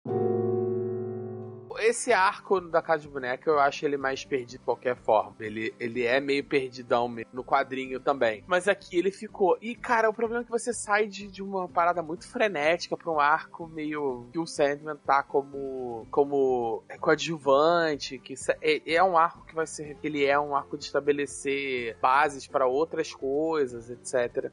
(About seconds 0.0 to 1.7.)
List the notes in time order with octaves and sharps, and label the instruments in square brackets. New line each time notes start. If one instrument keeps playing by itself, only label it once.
[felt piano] A2 C3 A#3 F4 F#4 G#4